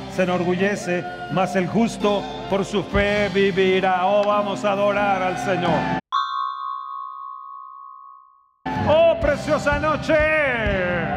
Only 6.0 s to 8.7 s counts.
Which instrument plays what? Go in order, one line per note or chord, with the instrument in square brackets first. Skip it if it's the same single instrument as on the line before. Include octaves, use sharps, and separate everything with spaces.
[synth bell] C6 C#6 D#6